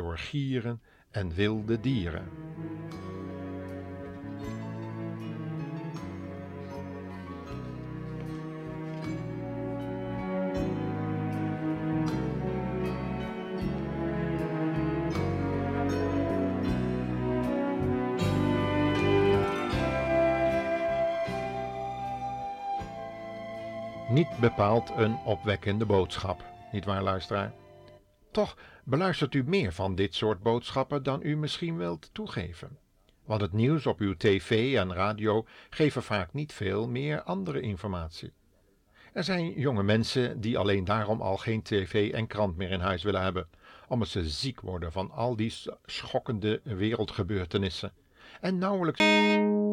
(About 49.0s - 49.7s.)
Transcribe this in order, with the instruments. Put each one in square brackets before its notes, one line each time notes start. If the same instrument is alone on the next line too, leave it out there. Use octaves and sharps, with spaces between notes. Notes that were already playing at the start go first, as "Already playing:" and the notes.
Already playing: [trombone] G#3 [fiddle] D#4